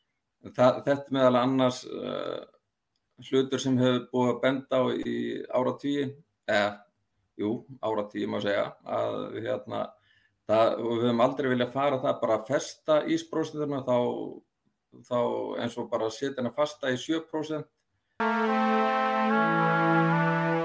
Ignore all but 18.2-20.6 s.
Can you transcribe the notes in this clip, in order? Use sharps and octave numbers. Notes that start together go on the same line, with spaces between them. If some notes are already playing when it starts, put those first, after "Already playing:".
Already playing: A3 A#3
C4
E3 C#4
D4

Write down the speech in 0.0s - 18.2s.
það, þetta meðal annars uh, hlutur sem hefur búið að benda á í áratvíi eða jú, áratíð má segja að hérna það, við höfum aldrei viljað fara það bara að festa ísprósentuna þá, þá eins og bara setja hennar fasta í 7%